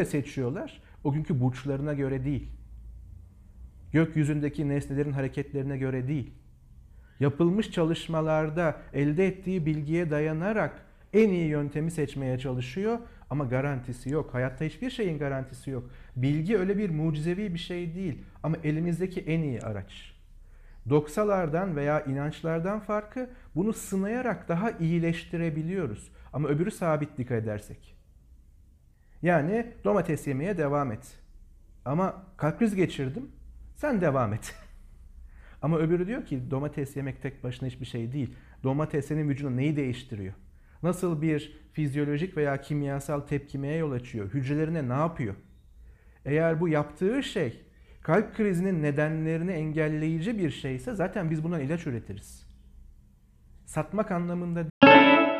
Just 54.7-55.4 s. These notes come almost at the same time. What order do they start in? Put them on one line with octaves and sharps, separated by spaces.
C#4 A4 D4 E4 E5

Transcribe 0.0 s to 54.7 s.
seçiyorlar? O günkü burçlarına göre değil. Gökyüzündeki nesnelerin hareketlerine göre değil. Yapılmış çalışmalarda elde ettiği bilgiye dayanarak en iyi yöntemi seçmeye çalışıyor ama garantisi yok. Hayatta hiçbir şeyin garantisi yok. Bilgi öyle bir mucizevi bir şey değil ama elimizdeki en iyi araç. Doksalardan veya inançlardan farkı bunu sınayarak daha iyileştirebiliyoruz. Ama öbürü sabit dikkat edersek. Yani domates yemeye devam et. Ama kalp krizi geçirdim. Sen devam et. Ama öbürü diyor ki domates yemek tek başına hiçbir şey değil. Domates senin vücudunda neyi değiştiriyor? Nasıl bir fizyolojik veya kimyasal tepkimeye yol açıyor? Hücrelerine ne yapıyor? Eğer bu yaptığı şey kalp krizinin nedenlerini engelleyici bir şeyse zaten biz bundan ilaç üretiriz. Satmak anlamında